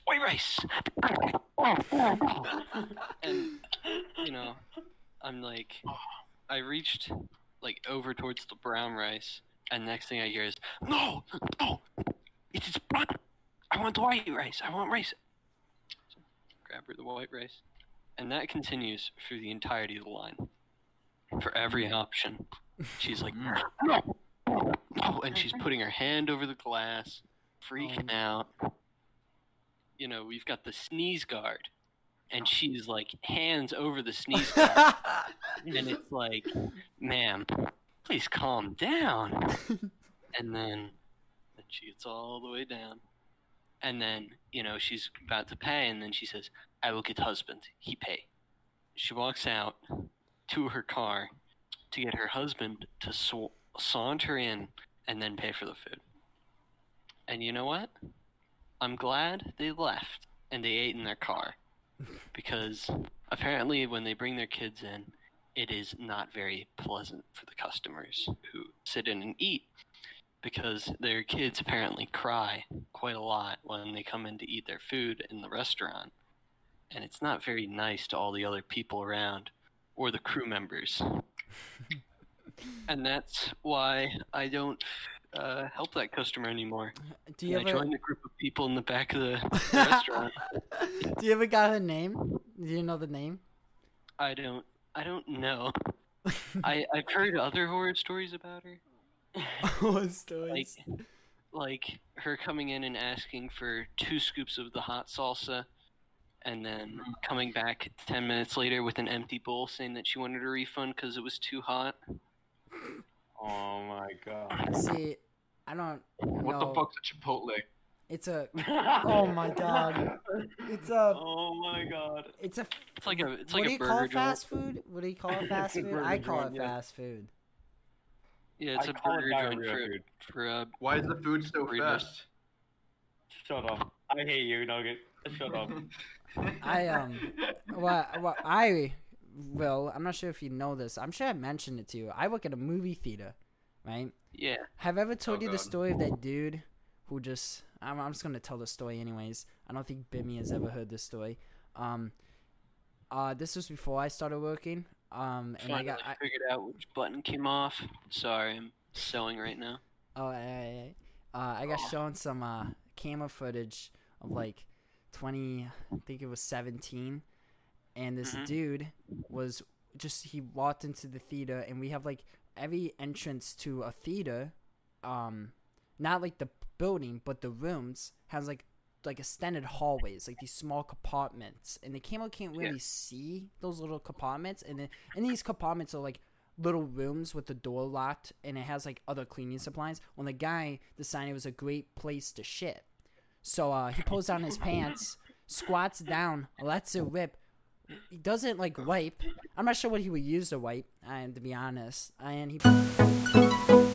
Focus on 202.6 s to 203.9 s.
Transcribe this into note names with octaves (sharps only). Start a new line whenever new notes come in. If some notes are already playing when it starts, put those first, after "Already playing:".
A2 G#3 B3 F#6
A2 G#3 B3
F#6
A2 G#3 B3 E6
C#6
B5
A2 G#3 B3 B4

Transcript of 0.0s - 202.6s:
White rice. and you know, I'm like, I reached like over towards the brown rice, and next thing I hear is, "No, no, it is brown. I want the white rice. I want rice." So, grab her the white rice, and that continues through the entirety of the line. For every option, she's like, "No, no," and she's putting her hand over the glass, freaking Um, out. You know, we've got the sneeze guard, and she's like hands over the sneeze guard, and it's like, ma'am, please calm down. and then, then she gets all the way down, and then you know she's about to pay, and then she says, "I will get husband. He pay." She walks out to her car to get her husband to sw- saunter in and then pay for the food. And you know what? I'm glad they left and they ate in their car because apparently when they bring their kids in, it is not very pleasant for the customers who sit in and eat because their kids apparently cry quite a lot when they come in to eat their food in the restaurant. And it's not very nice to all the other people around or the crew members. and that's why I don't uh, help that customer anymore. Do you I ever joined a group of people in the back of the, the restaurant. do you ever got her name? Do you know the name? I don't. I don't know. I I've heard other horror stories about her, Oh, what like stories? like her coming in and asking for two scoops of the hot salsa, and then coming back ten minutes later with an empty bowl, saying that she wanted a refund because it was too hot. Oh my god. See, I don't What know. the fuck's a Chipotle? It's a oh my god. It's a Oh my god. it's a It's like a it's what like do a you call it fast food? What do you call it fast food? I call it yeah. fast food. Yeah, it's I a call it burger joint diarrhea for food. for uh, Why is the food so Burritos. fast? Shut up. I hate you, Nugget. Shut up. I um well, well I will I'm not sure if you know this. I'm sure I mentioned it to you. I work at a movie theater, right? yeah. Have I ever told Oh, you the story of that dude who just I'm, I'm just gonna tell the story anyways. I don't think Bimmy has ever heard this story. Um uh this was before I started working. Um and I got I, figured out which button came off. Sorry, I'm sewing right now. Oh, I, I, uh, I got Oh. shown some uh, camera footage of like 20, I think it was 17, and this Mhm. dude was just he walked into the theater, and we have like every entrance to a theater, um, not like the building, but the rooms has like like extended hallways, like these small compartments, and the camera can't really Yeah. see those little compartments, and then and these compartments are like little rooms with the door locked and it has like other cleaning supplies when the guy decided it was a great place to shit. So uh he pulls down his pants squats down lets it rip he doesn't like wipe. I'm not sure what he would use to wipe and to be honest and he